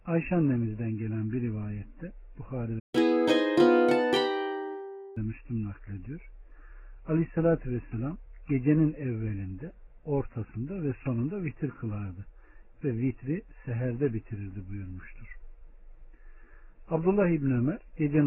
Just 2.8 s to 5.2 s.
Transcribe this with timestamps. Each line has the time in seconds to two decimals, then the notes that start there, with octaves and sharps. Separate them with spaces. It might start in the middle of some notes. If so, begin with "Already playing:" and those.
2.94 B3 E4 G#4
3.27 D#4 C5 D#5 G#5
3.57 B3 F4
3.88 F#5 A5
4.13 G4 G5 A#5 B5